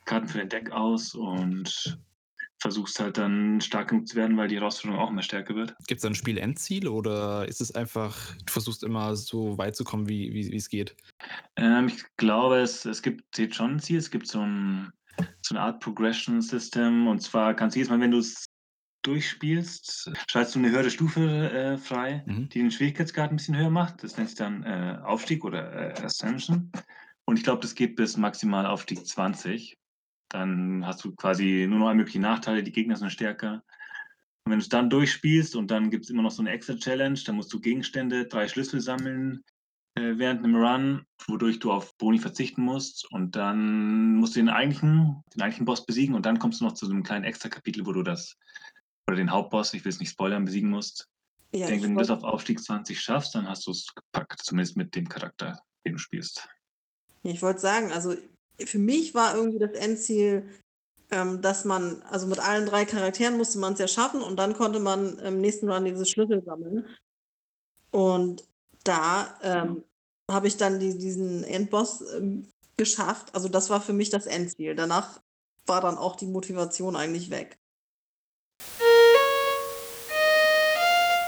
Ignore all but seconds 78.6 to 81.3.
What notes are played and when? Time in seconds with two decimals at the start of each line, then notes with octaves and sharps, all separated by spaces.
78.81 A#4
79.15 C#5
80.12 D#5
80.78 F5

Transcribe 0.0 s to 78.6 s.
Karten für dein Deck aus und versuchst halt dann stark genug zu werden, weil die Herausforderung auch immer stärker wird. Gibt es da ein Spiel-Endziel oder ist es einfach, du versuchst immer so weit zu kommen, wie wie es geht? Ähm, ich glaube, es, es gibt jetzt schon ein Ziel, es gibt so, ein, so eine Art Progression System und zwar kannst du jedes Mal, wenn du es durchspielst, schaltest du eine höhere Stufe äh, frei, Mhm. die den Schwierigkeitsgrad ein bisschen höher macht. Das nennt sich dann äh, Aufstieg oder äh, Ascension. Und ich glaube, das geht bis maximal Aufstieg 20. Dann hast du quasi nur noch alle möglichen Nachteile, die Gegner sind stärker. Und wenn du es dann durchspielst und dann gibt es immer noch so eine extra Challenge, dann musst du Gegenstände, drei Schlüssel sammeln äh, während einem Run, wodurch du auf Boni verzichten musst. Und dann musst du den eigentlichen, den eigentlichen Boss besiegen und dann kommst du noch zu so einem kleinen Extra-Kapitel, wo du das, oder den Hauptboss, ich will es nicht spoilern, besiegen musst. Ja, ich denke, wenn du das auf Aufstieg 20 schaffst, dann hast du es gepackt, zumindest mit dem Charakter, den du spielst. Ich wollte sagen, also für mich war irgendwie das Endziel, ähm, dass man, also mit allen drei Charakteren musste man es ja schaffen und dann konnte man im nächsten Run diese Schlüssel sammeln. Und da ähm, habe ich dann die, diesen Endboss ähm, geschafft. Also das war für mich das Endziel. Danach war dann auch die Motivation eigentlich weg.